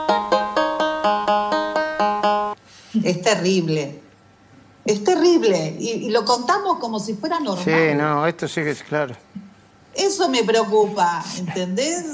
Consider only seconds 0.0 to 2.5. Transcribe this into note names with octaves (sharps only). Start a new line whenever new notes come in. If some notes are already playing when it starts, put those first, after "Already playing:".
Already playing: D#4
G#3 A#4
G#3 C5
D#4 C#5
D#4
G#3
G#3
D#4
D#4
G#3
G#3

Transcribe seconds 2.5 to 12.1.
Es terrible. Es terrible. Y, lo contamos como si fuera normal. Sí, no, esto sí que es claro. Eso me preocupa, ¿entendés?